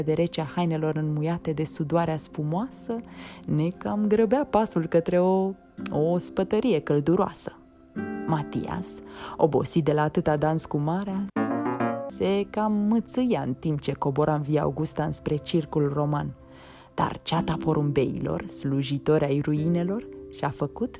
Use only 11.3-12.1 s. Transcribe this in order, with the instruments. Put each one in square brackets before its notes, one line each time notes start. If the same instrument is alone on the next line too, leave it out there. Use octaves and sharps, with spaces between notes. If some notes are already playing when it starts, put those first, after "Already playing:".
[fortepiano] A2 [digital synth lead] C#4
[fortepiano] A#2 [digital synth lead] C#4
[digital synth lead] D4
[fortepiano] B2
[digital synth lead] C#4
[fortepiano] A#2 [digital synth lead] C#4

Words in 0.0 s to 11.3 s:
de rece a hainelor înmuiate de sudoarea spumoasă ne cam grăbea pasul către o, o spătărie călduroasă. Matias, obosit de la atâta dans cu marea,